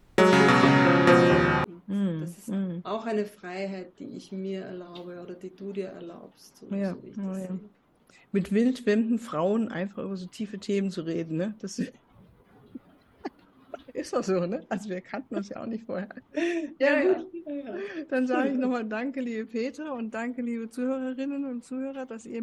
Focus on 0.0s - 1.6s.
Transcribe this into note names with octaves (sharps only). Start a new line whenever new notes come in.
F#3 G#3
C#3
G#3
B2
C#3
F3
B2 F3
D#2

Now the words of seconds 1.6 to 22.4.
Und mm, das ist mm. auch eine Freiheit, die ich mir erlaube oder die du dir erlaubst, so, ja, so wie ich das oh, ja. sehe. Mit wildwemden Frauen einfach über so tiefe Themen zu reden, ne? Das ist doch so, ne? Also wir kannten uns ja auch nicht vorher. Ja, ja. ja. Dann sage ich nochmal Danke, liebe Peter, und danke, liebe Zuhörerinnen und Zuhörer, dass ihr